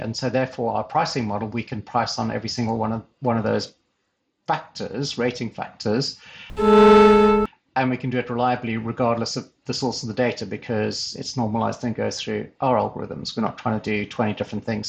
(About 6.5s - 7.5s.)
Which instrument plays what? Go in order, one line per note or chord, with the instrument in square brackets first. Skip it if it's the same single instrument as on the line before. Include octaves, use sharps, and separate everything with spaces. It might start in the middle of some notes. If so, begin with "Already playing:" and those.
[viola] G#3 A4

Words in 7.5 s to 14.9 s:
and we can do it reliably regardless of the source of the data because it's normalized and goes through our algorithms. We're not trying to do 20 different things.